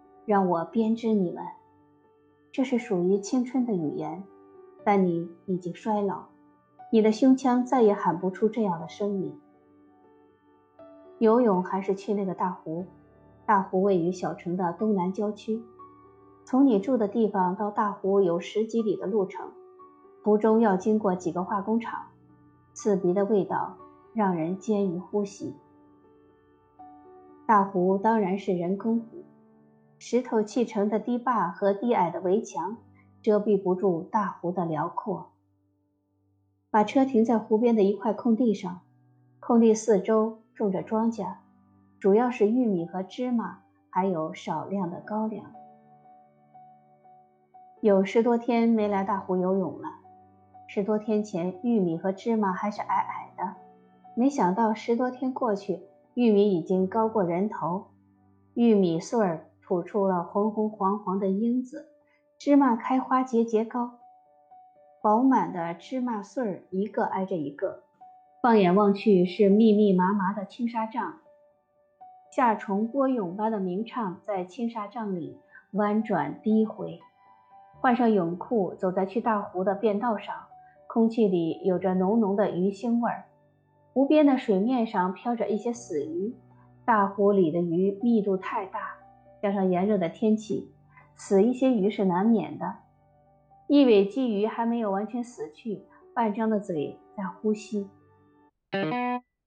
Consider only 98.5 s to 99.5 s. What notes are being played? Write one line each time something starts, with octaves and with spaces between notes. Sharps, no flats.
G3
D#3
B3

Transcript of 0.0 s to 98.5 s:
让我编织你们。这是属于青春的语言，但你已经衰老，你的胸腔再也喊不出这样的声音。游泳还是去那个大湖？大湖位于小城的东南郊区，从你住的地方到大湖有十几里的路程，途中要经过几个化工厂，刺鼻的味道让人艰于呼吸。大湖当然是人工湖，石头砌成的堤坝和低矮的围墙遮蔽不住大湖的辽阔。把车停在湖边的一块空地上，空地四周种着庄稼，主要是玉米和芝麻，还有少量的高粱。有十多天没来大湖游泳了。十多天前，玉米和芝麻还是矮矮的，没想到十多天过去。玉米已经高过人头，玉米穗儿吐出了红红黄黄的缨子，芝麻开花节节高，饱满的芝麻穗儿一个挨着一个，放眼望去是密密麻麻的青纱帐，夏虫播咏般的鸣唱在青纱帐里弯转低回。换上泳裤，走在去大湖的便道上，空气里有着浓浓的鱼腥味儿。湖边的水面上飘着一些死鱼，大湖里的鱼密度太大，加上炎热的天气，死一些鱼是难免的。一尾鲫鱼还没有完全死去，半张的嘴在呼吸。